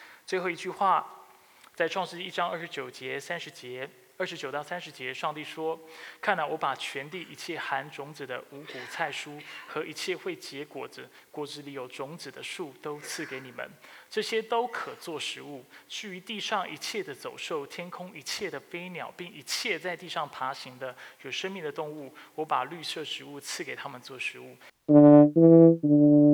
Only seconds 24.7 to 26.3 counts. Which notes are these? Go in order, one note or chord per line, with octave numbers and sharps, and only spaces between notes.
D3
E3
D3